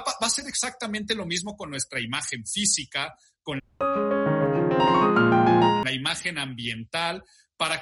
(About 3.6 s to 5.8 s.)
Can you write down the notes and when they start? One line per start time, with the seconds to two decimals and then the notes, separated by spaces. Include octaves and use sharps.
3.81 C#4 D#6
3.95 G#3
4.11 C#4
4.26 D#3
4.41 C#3
4.56 F3
4.71 C4
4.80 A#5
4.87 F3 C6
4.94 C#6
5.01 G#3 D#6
5.16 A#2 F6
5.32 F3 G5
5.46 F3 G#5
5.61 G#3 A#5